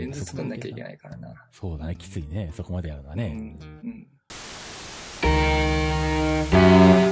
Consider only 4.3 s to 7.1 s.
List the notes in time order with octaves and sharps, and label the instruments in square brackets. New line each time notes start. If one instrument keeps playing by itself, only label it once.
[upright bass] C#2 [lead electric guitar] D#3 A#4
[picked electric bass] F#2 [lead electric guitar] G4 E5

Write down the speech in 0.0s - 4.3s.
レンズ作んなきゃいけい。ないからな。そうだね。きついね。そこまでやるのはうね。ん。